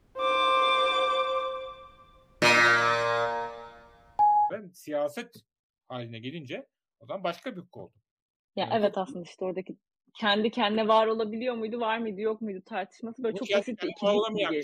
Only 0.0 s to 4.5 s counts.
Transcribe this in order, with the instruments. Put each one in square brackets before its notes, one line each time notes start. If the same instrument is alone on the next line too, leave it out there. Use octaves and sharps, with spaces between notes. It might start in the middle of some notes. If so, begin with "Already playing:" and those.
[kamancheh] C5 D6
[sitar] A#2
[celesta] G#5